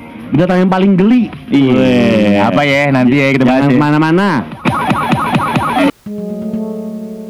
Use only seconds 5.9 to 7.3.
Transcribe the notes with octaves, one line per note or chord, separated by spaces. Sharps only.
G#3
F#3
A3
A3
A3